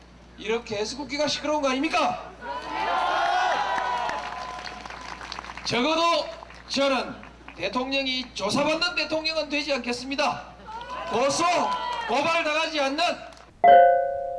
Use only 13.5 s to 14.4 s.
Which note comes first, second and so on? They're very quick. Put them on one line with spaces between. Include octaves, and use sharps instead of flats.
F5 C#5 C5